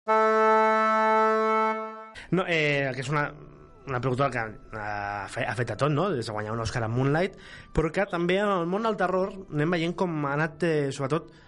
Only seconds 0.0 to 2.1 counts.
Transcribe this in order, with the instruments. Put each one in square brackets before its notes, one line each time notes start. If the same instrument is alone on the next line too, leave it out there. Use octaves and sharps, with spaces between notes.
[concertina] A3 A4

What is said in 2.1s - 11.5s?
No, eh, que és una, una productora que ha, fe- ha fet a tot, no? des de guanyar un Oscar a Moonlight, però que també en el món del terror anem veient com ha anat, eh, sobretot